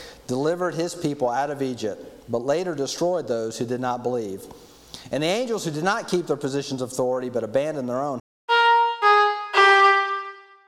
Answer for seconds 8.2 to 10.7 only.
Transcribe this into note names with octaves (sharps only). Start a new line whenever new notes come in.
A#4
G#4
G4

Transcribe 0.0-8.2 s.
delivered his people out of Egypt, but later destroyed those who did not believe. And the angels who did not keep their positions of authority but abandoned their own